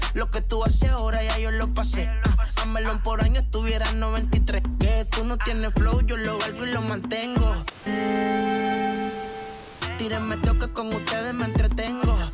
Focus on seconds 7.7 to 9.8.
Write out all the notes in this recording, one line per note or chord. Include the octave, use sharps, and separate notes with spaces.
G#3 C4 A4 G5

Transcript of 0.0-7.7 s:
lo que tú haces ahora ya yo lo pasé. Ah, a melón por año estuviera en 93. Que tú no tienes flow, yo lo valgo y lo mantengo.